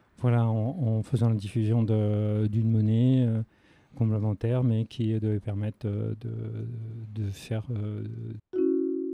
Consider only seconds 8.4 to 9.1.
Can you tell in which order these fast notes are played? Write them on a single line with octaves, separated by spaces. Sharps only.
F#4 E4 C#4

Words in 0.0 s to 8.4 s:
Voilà, en, en faisant la diffusion de- d'une monnaie euh, complémentaire, mais qui devait permettre euh, de, de faire, euh,